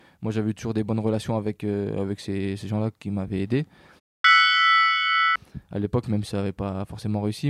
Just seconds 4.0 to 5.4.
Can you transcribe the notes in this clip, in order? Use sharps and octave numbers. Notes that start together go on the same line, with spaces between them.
E6 F#6 B6 C#7 F#7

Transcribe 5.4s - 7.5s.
à l'époque, même si ça n'avait pas forcément réussi.